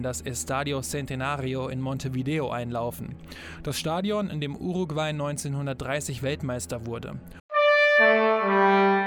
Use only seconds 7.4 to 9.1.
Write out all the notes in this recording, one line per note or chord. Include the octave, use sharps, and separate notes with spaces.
D5
A3
G3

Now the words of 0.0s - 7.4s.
das Estadio Centenario in Montevideo einlaufen. Das Stadion, in dem Uruguay 1930 Weltmeister wurde.